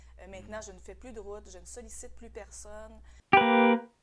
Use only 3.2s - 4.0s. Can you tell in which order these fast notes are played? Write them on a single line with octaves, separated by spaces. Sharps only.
G4 B4 A#3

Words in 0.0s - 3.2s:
Maintenant, je ne fais plus de route, je ne sollicite plus personne.